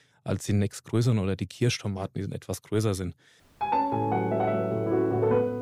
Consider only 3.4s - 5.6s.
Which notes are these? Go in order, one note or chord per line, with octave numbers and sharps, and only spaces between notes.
G#5
C#4 A5
A2 G#5
F#3 F#5
F#3 E5
F#5
F#3 E5
A2
E4
C#4 F#4
A2 F#4
A4
B3 B4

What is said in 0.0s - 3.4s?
als die nächstgrößeren oder die Kirschtomaten, die etwas größer sind.